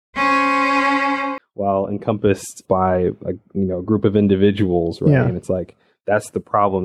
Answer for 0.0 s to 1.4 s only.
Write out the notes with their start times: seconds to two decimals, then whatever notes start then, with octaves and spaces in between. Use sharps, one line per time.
0.16 C#4 C5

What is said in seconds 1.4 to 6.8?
while encompassed by a you know a group of individuals, right? Yeah. And it's like that's the problem.